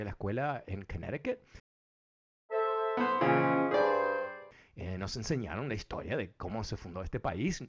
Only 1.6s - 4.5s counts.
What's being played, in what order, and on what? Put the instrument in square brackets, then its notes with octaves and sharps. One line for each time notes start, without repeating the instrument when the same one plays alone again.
[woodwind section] A4 C5 E5
[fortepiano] B3 C5
[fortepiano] A#2 C#3 E3 [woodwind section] F3 G#3 C#4
[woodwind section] G2 C5 [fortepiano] G#4 D5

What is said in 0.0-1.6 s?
la escuela en Connecticut,